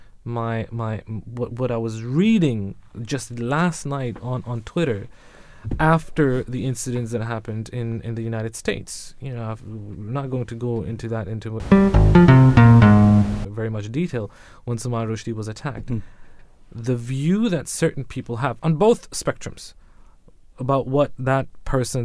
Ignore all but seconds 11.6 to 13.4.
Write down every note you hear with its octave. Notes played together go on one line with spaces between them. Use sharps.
G3
G#1
F3
C3
A#2
G#2